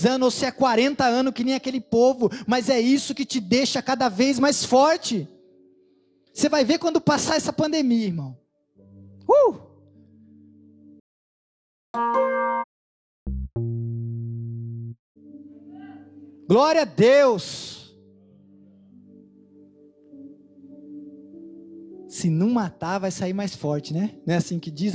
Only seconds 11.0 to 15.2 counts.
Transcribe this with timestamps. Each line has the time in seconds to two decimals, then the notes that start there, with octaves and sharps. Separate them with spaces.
11.94 A#3
12.14 C5
13.27 C2
13.56 A#2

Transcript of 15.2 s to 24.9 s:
Glória a Deus. se não matar, vai sair mais forte, né? Não é assim que diz?